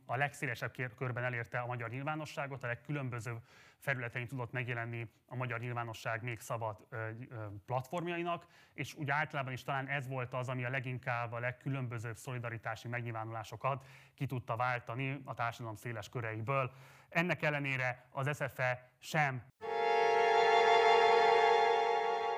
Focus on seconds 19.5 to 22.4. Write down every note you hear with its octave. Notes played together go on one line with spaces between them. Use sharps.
G4 A4 A#4 C#5 F5 G#5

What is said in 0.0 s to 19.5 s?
a legszélesebb körben elérte a magyar nyilvánosságot, a legkülönböző felületein tudott megjelenni a magyar nyilvánosság még szabad platformjainak, és úgy általában is talán ez volt az, ami a leginkább a legkülönbözőbb szolidaritási megnyilvánulásokat ki tudta váltani a társadalom széles köreiből. Ennek ellenére az SFE sem